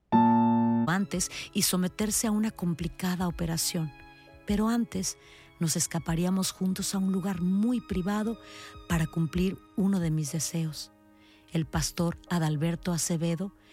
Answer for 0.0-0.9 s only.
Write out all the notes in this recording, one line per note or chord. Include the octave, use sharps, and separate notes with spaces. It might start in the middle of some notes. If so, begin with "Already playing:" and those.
A#2 A5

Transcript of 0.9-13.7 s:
antes y someterse a una complicada operación. Pero antes nos escaparíamos juntos a un lugar muy privado para cumplir uno de mis deseos. El pastor Adalberto Acevedo,